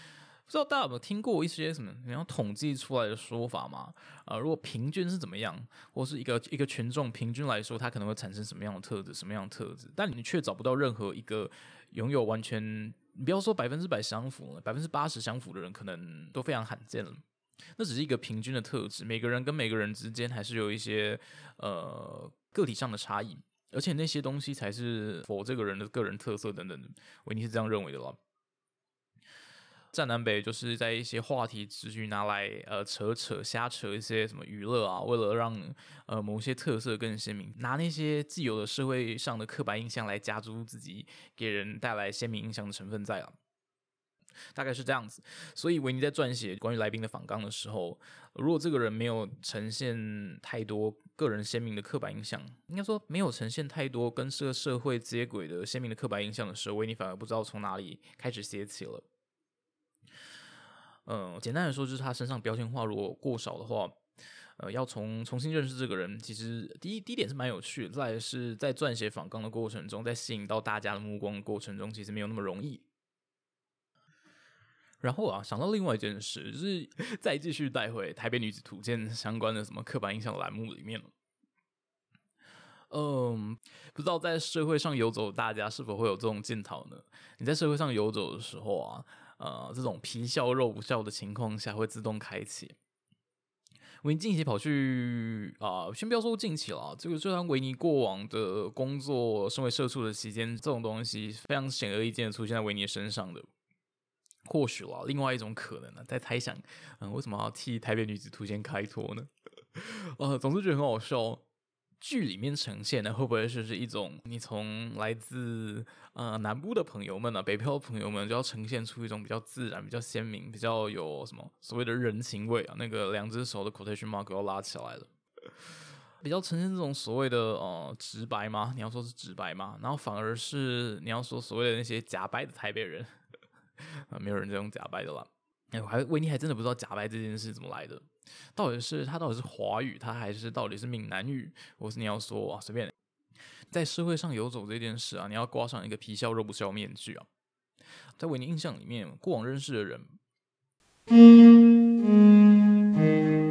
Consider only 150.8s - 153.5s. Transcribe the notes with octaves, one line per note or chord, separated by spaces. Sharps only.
A#3
G#3
D#3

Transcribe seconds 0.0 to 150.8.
不知道大家有没有听过一些什么你要统计出来的说法吗？啊，如果平均是怎么样，或是一个一个群众平均来说，它可能会产生什么样的特质，什么样的特质？但你却找不到任何一个拥有完全，你不要说百分之百相符，百分之八十相符的人，可能都非常罕见了。那只是一个平均的特质，每个人跟每个人之间还是有一些呃个体上的差异，而且那些东西才是否这个人的个人特色等等的。维尼是这样认为的了。站南北就是在一些话题持续拿来呃扯扯瞎扯一些什么娱乐啊，为了让呃某些特色更鲜明，拿那些既有的社会上的刻板印象来加诸自己给人带来鲜明印象的成分在啊。大概是这样子，所以维尼在撰写关于来宾的访纲的时候，如果这个人没有呈现太多个人鲜明的刻板印象，应该说没有呈现太多跟这个社会接轨的鲜明的刻板印象的时候，维尼反而不知道从哪里开始写起了。嗯，简单的说，就是他身上标签化如果过少的话，呃，要从重新认识这个人，其实第一第一点是蛮有趣的，再是在撰写访纲的过程中，在吸引到大家的目光的过程中，其实没有那么容易。然后啊，想到另外一件事，就是再继续带回《台北女子图鉴》相关的什么刻板印象栏目里面了。嗯，不知道在社会上游走，大家是否会有这种镜头呢？你在社会上游走的时候啊，呃，这种皮笑肉不笑的情况下会自动开启。维尼近期跑去啊，先不要说近期了，这个就像维尼过往的工作，身为社畜的期间，这种东西非常显而易见的出现在维尼身上的。或许了，另外一种可能呢，在猜想，嗯，为什么要替台北女子图鉴开脱呢？呃，总之觉得很好笑。剧里面呈现的会不会是是一种你从来自呃南部的朋友们呢，北漂的朋友们就要呈现出一种比较自然、比较鲜明、比较有什么所谓的人情味啊？那个两只手的 quotation mark 要拉起来了，比较呈现这种所谓的呃直白吗？你要说是直白吗？然后反而是你要说所谓的那些假白的台北人啊，没有人在用假白的啦。哎，我还维尼还真的不知道假白这件事怎么来的。到底是他到底是华语，他还是到底是闽南语？或是你要说啊，随便在社会上游走这件事啊，你要挂上一个皮笑肉不笑面具啊。在维尼印象里面，过往认识的人，